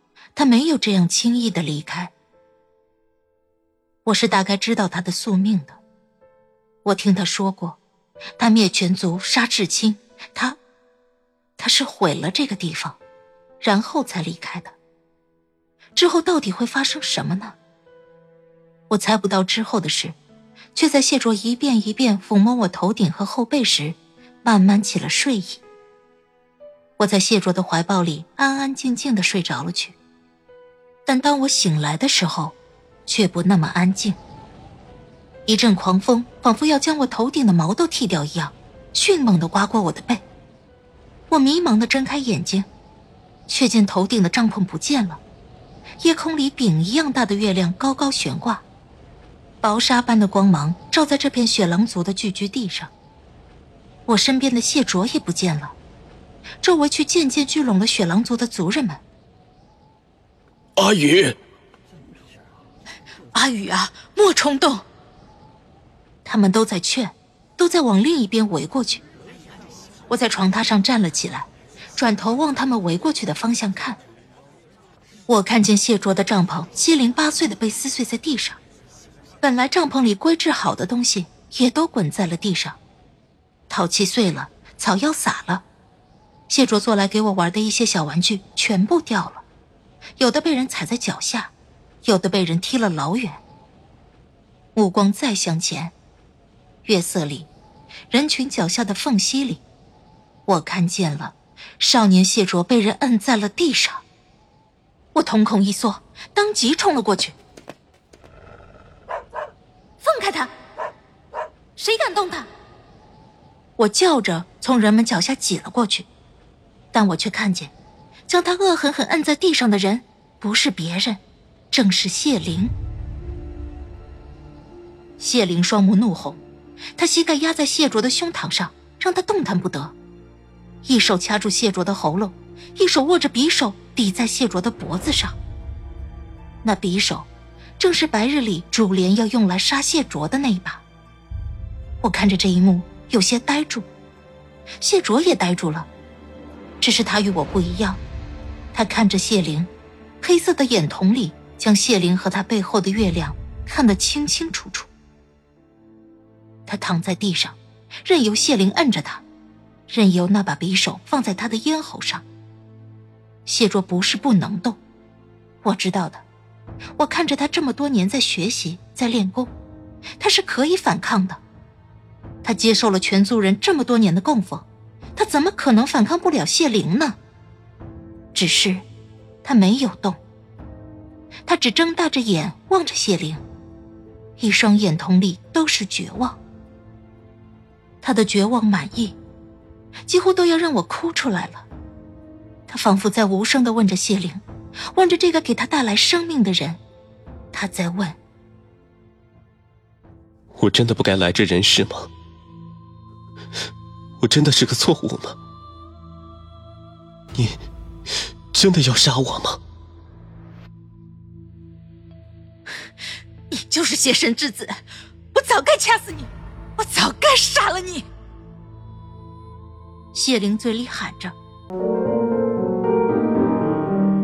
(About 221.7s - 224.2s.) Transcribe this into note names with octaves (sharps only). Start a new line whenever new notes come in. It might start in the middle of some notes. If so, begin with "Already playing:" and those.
Already playing: F#3
A3 A#4 D5
C5
A#2 A#4 D5
A#2 A4 C5
F#3
A3 G4 A#4
A#2 D#4 G4
F#2 D#4 G4
D#3
G3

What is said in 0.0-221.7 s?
他没有这样轻易的离开。我是大概知道他的宿命的。我听他说过，他灭全族，杀至亲，他，他是毁了这个地方，然后才离开的。之后到底会发生什么呢？我猜不到之后的事。却在谢卓一遍一遍抚摸我头顶和后背时，慢慢起了睡意。我在谢卓的怀抱里安安静静的睡着了去。但当我醒来的时候，却不那么安静。一阵狂风仿佛要将我头顶的毛都剃掉一样，迅猛地刮过我的背。我迷茫地睁开眼睛，却见头顶的帐篷不见了，夜空里饼一样大的月亮高高悬挂。薄纱般的光芒照在这片雪狼族的聚居地上，我身边的谢卓也不见了，周围却渐渐聚拢了雪狼族的族人们。阿宇，阿宇啊，莫冲动！他们都在劝，都都在往另一边围过去。我在床榻上站了起来，转头往他们围过去的方向看。我看见谢卓的帐篷七零八碎的被撕碎在地上，本来帐篷里规制好的东西也都滚在了地上，陶器碎了，草药洒了，谢卓做来给我玩的一些小玩具全部掉了，有的被人踩在脚下，有的被人踢了老远。目光再向前，月色里，人群脚下的缝隙里，我看见了少年谢卓被人摁在了地上。我瞳孔一缩，当即冲了过去。放开他！谁敢动他？我叫着从人们脚下挤了过去，但我却看见，将他恶狠狠摁在地上的人不是别人，正是谢灵。谢灵双目怒红，他膝盖压在谢卓的胸膛上，让他动弹不得，一手掐住谢卓的喉咙，一手握着匕首。抵在谢卓的脖子上，那匕首正是白日里主莲要用来杀谢卓的那一把。我看着这一幕，有些呆住，谢卓也呆住了。只是他与我不一样，他看着谢灵，黑色的眼瞳里将谢灵和他背后的月亮看得清清楚楚。他躺在地上，任由谢灵摁着他，任由那把匕首放在他的咽喉上。谢卓不是不能动，我知道的。我看着他这么多年在学习，在练功，他是可以反抗的。他接受了全族人这么多年的供奉，他怎么可能反抗不了谢灵呢？只是，他没有动。他只睁大着眼望着谢灵，一双眼瞳里都是绝望。他的绝望满意，几乎都要让我哭出来了。他仿佛在无声的问着谢灵，问着这个给他带来生命的人，他在问：我真的不该来这人世吗？我真的是个错误吗？你真的要杀我吗？你就是邪神之子，我早该掐死你，我早该杀了你！谢灵嘴里喊着。